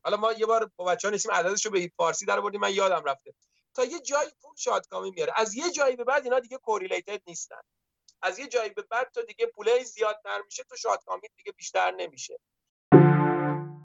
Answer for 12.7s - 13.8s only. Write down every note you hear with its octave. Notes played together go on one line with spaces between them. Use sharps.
D3 F3